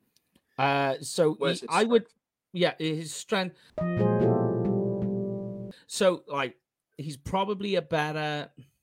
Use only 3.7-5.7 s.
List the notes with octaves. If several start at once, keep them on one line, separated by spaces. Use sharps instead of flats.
F3 D#5
A#2 F#3 G#3 G#4 C5
B2 E4 F4 G4 A4
G3
G3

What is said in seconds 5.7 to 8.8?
So like, he's probably a better.